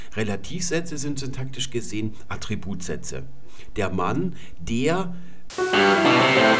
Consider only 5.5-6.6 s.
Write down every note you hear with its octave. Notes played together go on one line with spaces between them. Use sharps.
F#4
G2 G4
E4
B2 D4
C3 C4
A2 C4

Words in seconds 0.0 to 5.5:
Relativsätze sind syntaktisch gesehen Attributsätze. Der Mann, der